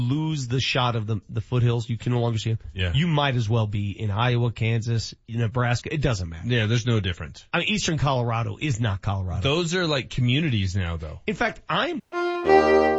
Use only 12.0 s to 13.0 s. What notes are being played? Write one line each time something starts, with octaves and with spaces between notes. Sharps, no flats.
F4
D#2 G4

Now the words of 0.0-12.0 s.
lose the shot of the, the foothills, you can no longer see them. Yeah. You might as well be in Iowa, Kansas, Nebraska. It doesn't matter. Yeah, there's no difference. I mean, Eastern Colorado is not Colorado. Those are like communities now though. In fact, I'm